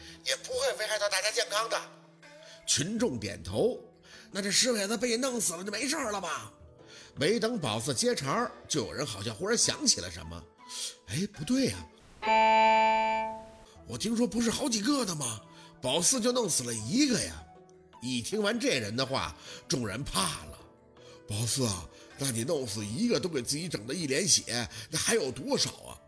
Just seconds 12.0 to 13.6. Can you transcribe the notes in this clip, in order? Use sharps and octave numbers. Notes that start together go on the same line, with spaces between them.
A3 D7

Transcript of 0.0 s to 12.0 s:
也不会危害到大家健康的。”群众点头。那这尸尾子被你弄死了就没事了吧？没等宝四接茬，就有人好像忽然想起了什么。哎，不对呀，